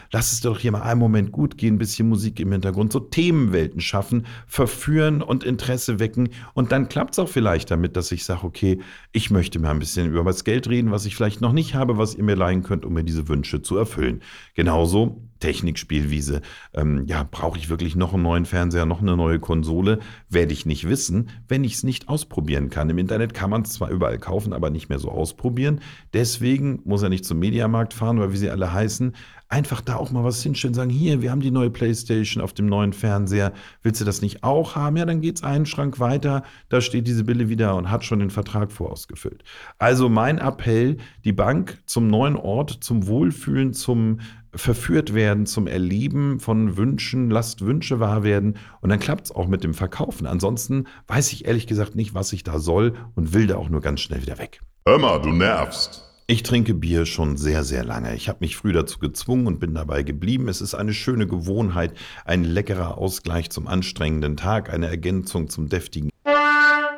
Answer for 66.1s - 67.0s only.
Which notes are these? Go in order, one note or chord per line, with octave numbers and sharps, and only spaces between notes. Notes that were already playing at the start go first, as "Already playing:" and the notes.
D4
F#6